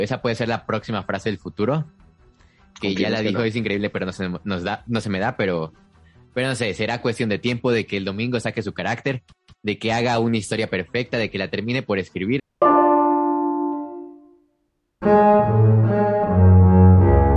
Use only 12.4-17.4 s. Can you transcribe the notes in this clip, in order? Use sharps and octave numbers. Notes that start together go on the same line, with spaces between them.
D4 F4 D5
G#3
A2
G#3
F#2
F#2
C#2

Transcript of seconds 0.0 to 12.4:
Esa puede ser la próxima frase del futuro que ya la dijo, es increíble, pero no se, nos da, no se me da, pero, pero no sé, será cuestión de tiempo de que el domingo saque su carácter, de que haga una historia perfecta, de que la termine por escribir.